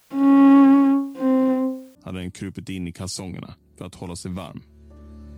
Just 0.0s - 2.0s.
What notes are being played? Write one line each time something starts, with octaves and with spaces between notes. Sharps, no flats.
C#4
C4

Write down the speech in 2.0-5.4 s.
hade den krupit in i kalsongerna för att hålla sig varm.